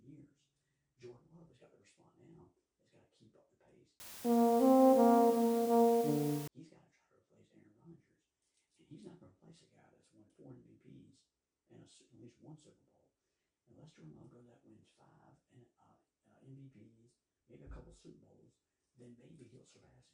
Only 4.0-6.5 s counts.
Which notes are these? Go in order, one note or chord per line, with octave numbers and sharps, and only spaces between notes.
A#3
C4
A#3
A#3
A#3
D3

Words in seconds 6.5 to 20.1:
He's got to try to replace Aaron Rodgers, and he's not going to replace a guy that's won four MVPs and a, at least one Super Bowl. Unless Jordan Love goes out wins five and uh, uh, MVPs, maybe a couple Super Bowls, then maybe he'll surpass